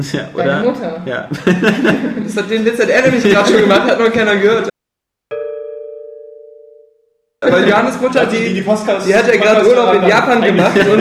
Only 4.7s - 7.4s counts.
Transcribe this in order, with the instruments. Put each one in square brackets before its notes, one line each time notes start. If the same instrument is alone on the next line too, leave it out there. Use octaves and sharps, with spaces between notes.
[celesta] A4 A#4 D5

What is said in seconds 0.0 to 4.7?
Ja, Deine oder, Mutter. Ja. Das hat den Witz hat er nämlich gerade schon gemacht, hat noch keiner gehört.